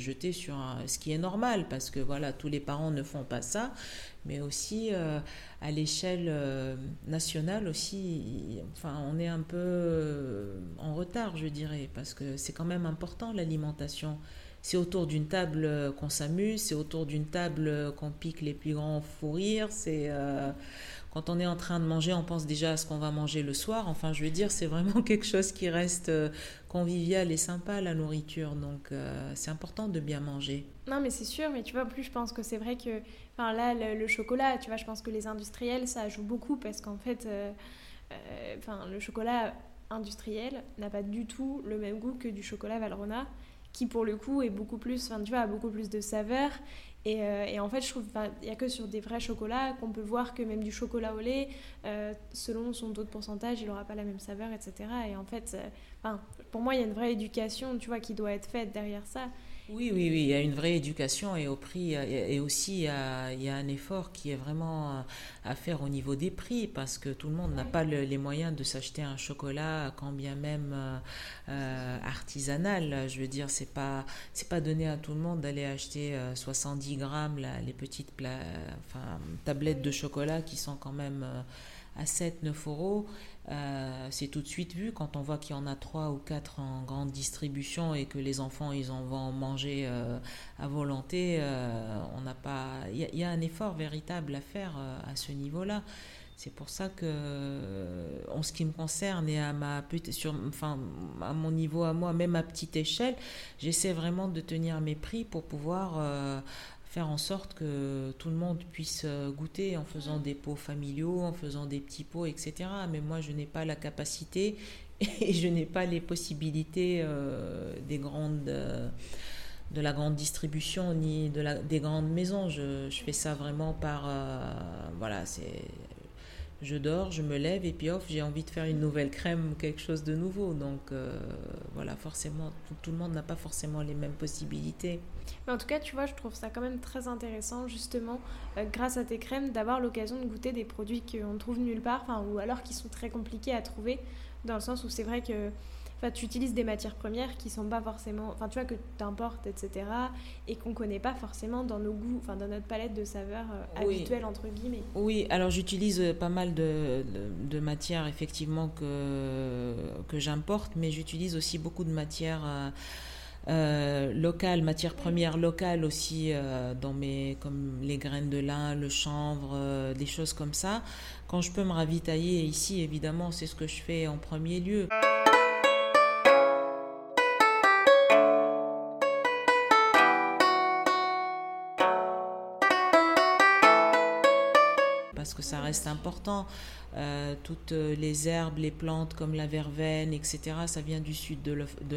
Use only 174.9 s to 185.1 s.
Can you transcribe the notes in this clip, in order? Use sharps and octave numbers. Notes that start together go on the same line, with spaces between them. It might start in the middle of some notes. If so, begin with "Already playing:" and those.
Already playing: A3
C#5
A4
B4
C#5
D5
C#3 E3 B3 C#5
B4
A4
G4
C#5
D3 A3
C#5
B4
B4
A4
E3 G3 B3 G4
F#4
F#4
B2 F#3 A3
G4
F#4
E4
F#4
G4
E3 A3 A4
B4
C#5
D5
C#5